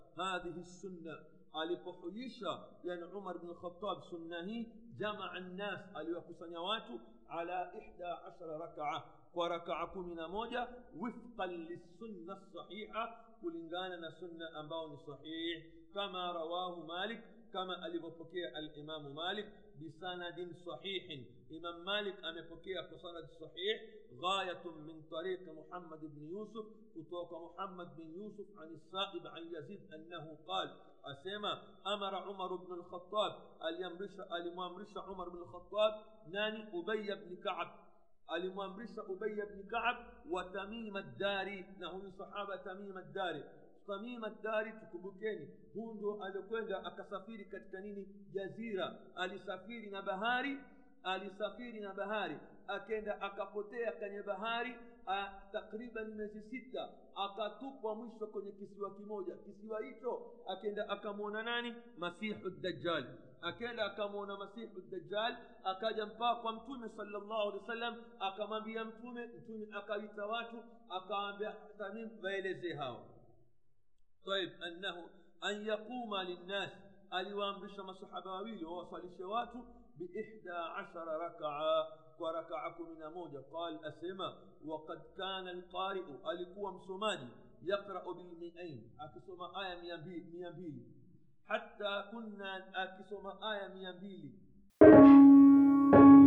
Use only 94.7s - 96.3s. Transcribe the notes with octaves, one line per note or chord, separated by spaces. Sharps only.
D#4
C#4
C#4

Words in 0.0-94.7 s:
هذه السنة على بحيشة. لأن عمر بن الخطاب سنة جمع الناس على وكسنوات على إحدى عشر ركعة. وركعكم من موجة وفقا للسنة الصحيحة. كل إنجاننا سنة أنباون صحيح. كما رواه مالك كما ألي الإمام مالك. بسند صحيح. إمام مالك أم في بسند صحيح. غاية من طريق محمد بن يوسف كتوك محمد بن يوسف عن السائب عن يزيد أنه قال أسيما أمر عمر بن الخطاب اليمرش الإمام عمر بن الخطاب ناني أبي بن كعب. الإمام رش أبي بن كعب وتميم الداري نهو من صحابة تميم الداري. Tamima ddari tukumbukeni huu ndo alikwenda akasafiri katika nini jazira alisafiri na bahari alisafiri na bahari akenda akapotea kwenye bahari takriban miezi sita akatupwa mwisho kwenye kisiwa kimoja kisiwa hicho akenda akamwona nani masihu dajjal akenda akamwona masihu dajjal akaja mpaka kwa mtume salllahu alehi wa sallam akamwambia mtume mtume akawita watu akawambia tamim waelezee hawa طيب أنه أن يقوم للناس أليوان بشما صحابة ويلي وصل شواته بإحدى عشر ركعة وركعه من موجة قال أسمى وقد كان القارئ أليقوم سمادي يقرأ بالمئين. أكسما آية ميامبيلي حتى كنا أكسما آية ميامبيلي